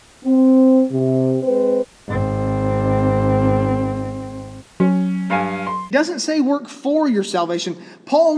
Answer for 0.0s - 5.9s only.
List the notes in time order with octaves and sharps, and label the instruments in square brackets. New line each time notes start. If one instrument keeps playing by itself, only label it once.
[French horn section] C4
C3
G#3 C4 B4 C5
[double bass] G#1 C4
[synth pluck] F#3 [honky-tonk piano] C#4
[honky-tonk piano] G2 F5 G#5
C6